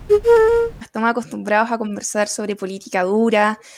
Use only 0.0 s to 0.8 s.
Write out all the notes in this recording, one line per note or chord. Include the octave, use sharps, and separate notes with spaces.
G#4
A#4
A4
A#4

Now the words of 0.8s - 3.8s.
Estamos acostumbrados a conversar sobre política dura,